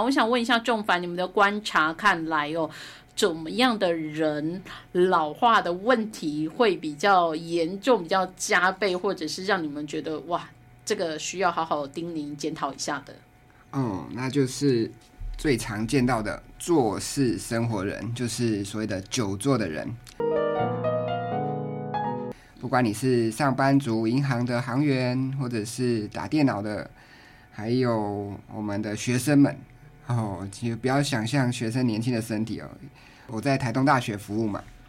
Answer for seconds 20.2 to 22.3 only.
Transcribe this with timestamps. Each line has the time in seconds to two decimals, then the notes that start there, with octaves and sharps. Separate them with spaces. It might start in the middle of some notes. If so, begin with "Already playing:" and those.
Already playing: D#3 G#3 B3 A#4
20.31 D#5
20.36 D5
20.55 F#5
20.59 A#2 F3 B3 F5
20.84 D#5
21.08 F5
21.31 D3 G#3 B3 F#5
21.94 G#5
22.04 B2 G#3 B3 A#5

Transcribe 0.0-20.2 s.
我想问一下仲凡，你们的观察看来哦。怎么样的人老化的问题会比较严重、比较加倍，或者是让你们觉得哇，这个需要好好叮咛检讨一下的？哦，那就是最常见到的做事生活人，就是所谓的久坐的人。